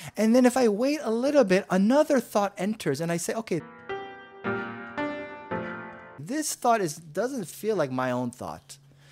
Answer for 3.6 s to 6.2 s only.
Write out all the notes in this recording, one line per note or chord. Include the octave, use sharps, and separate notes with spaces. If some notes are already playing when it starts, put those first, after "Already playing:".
Already playing: E3 A#3
G4
A#2 G3 A#3
D4
A#2 F3 A3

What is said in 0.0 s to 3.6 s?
and then if I wait a little bit, another thought enters, and I say, okay,